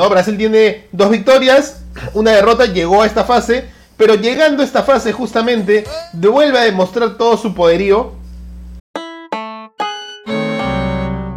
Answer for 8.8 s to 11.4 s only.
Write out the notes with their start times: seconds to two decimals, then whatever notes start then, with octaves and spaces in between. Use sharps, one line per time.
8.96 E4
9.32 A3
9.80 G#4 G#5 F#6
10.26 D#3 A3 C4 C#5
10.59 C2 F#3 G3